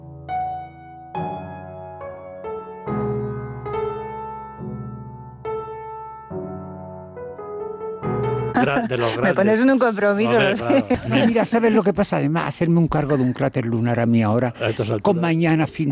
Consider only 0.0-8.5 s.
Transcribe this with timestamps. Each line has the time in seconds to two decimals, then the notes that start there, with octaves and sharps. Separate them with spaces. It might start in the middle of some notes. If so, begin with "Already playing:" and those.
Already playing: E2 C#3 E3
0.29 F#5
1.14 F#2 D3 F#3 G#5
2.01 C#5
2.44 A4
2.86 C#2 B2 F#3 G#4
3.66 G#4
3.73 A4
4.58 C#2 B2 F#3
5.45 A4
6.30 F#2 D3 F#3
7.17 B4
7.38 G#4
7.60 A4
7.80 A4
8.02 C#2 B2 F#3 G#4
8.23 A4
8.38 A4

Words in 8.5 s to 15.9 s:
de los Me grandes. pones en un compromiso, Hombre, claro. Mira, ¿sabes lo que pasa? Además, hacerme un cargo de un cráter lunar a mí ahora, A con mañana, fin